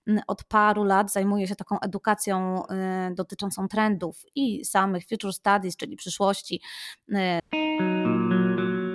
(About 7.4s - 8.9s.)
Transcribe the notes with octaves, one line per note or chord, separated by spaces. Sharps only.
D#4
F#3
A#2
F#3
F#3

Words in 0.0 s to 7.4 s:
Od paru lat zajmuję się taką edukacją dotyczącą trendów i samych future studies, czyli przyszłości.